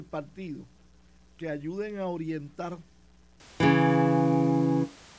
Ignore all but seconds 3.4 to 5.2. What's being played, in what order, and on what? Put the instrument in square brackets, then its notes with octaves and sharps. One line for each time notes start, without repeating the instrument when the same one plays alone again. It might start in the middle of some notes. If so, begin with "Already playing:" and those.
[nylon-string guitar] C#3 E3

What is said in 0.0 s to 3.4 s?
partido que ayuden a orientar